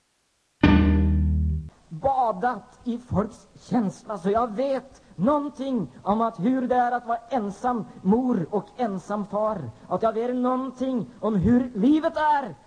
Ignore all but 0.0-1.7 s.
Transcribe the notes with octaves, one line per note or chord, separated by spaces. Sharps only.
D#2 G3 D4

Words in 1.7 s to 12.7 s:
badat i folks känsla. Så jag vet någonting om att hur det är att vara ensam mor och ensam far. Att jag vet någonting om hur livet är.